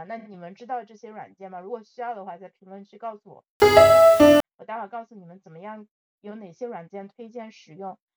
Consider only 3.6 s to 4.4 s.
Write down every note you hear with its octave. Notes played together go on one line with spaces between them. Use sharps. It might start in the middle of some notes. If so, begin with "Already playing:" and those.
G#4
E5
D4